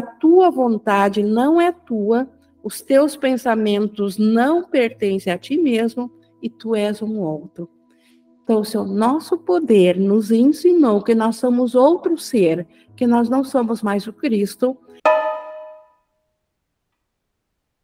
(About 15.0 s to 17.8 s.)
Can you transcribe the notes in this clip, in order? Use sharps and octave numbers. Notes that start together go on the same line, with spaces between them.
D#5 A5 B5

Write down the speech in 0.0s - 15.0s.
tua vontade não é tua, os teus pensamentos não pertencem a ti mesmo e tu és um outro. Então, se o nosso poder nos ensinou que nós somos outro ser, que nós não somos mais o Cristo,